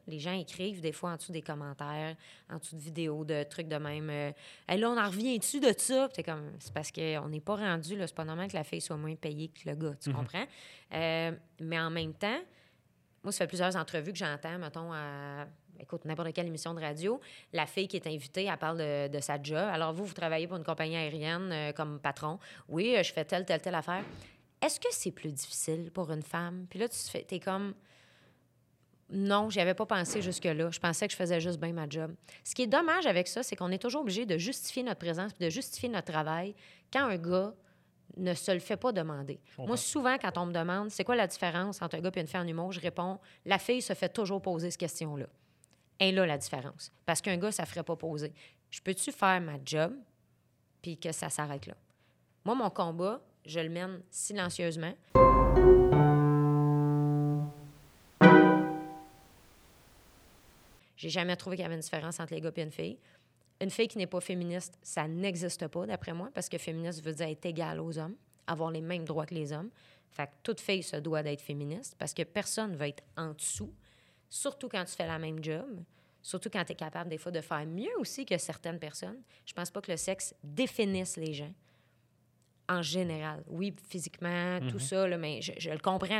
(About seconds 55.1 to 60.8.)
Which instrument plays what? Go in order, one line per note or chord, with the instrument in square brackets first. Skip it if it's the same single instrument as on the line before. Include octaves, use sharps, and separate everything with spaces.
[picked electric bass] G1 C#2 C3 [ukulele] C5
[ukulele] F#4
[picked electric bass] D3 [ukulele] F#5
[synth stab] D#3 F#3 D#4 B4 G5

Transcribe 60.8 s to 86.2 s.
J'ai jamais trouvé qu'il y avait une différence entre les gars et une fille. Une fille qui n'est pas féministe, ça n'existe pas, d'après moi, parce que féministe veut dire être égal aux hommes, avoir les mêmes droits que les hommes. Fait que toute fille se doit d'être féministe, parce que personne ne va être en dessous, surtout quand tu fais la même job, surtout quand tu es capable des fois de faire mieux aussi que certaines personnes. Je pense pas que le sexe définisse les gens en général. Oui, physiquement, tout ça, là, mais je, je le comprends.